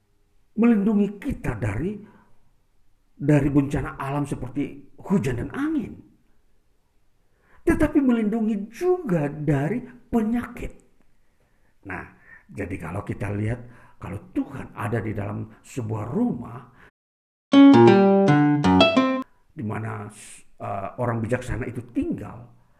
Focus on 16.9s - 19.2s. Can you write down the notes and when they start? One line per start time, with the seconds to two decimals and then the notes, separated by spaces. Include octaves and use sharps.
17.53 C#4
17.73 A#2
17.87 G3
18.28 D3
18.64 F#2
18.80 E5
18.97 C4